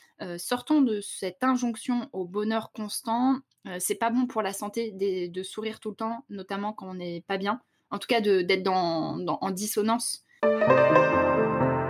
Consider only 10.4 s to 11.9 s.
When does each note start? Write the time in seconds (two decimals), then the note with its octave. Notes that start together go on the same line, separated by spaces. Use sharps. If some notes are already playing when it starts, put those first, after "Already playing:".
10.43 A3 D5
10.61 D#5
10.67 C3 C5
10.77 D5
10.90 D#3
10.95 C5
11.12 F2
11.37 A3
11.60 C3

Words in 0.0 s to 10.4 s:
euh, sortons de cette injonction au bonheur constant. Euh, c'est pas bon pour la santé de, sourire tout le temps, notamment quand on n'est pas bien en tout cas d'être dans, en dissonance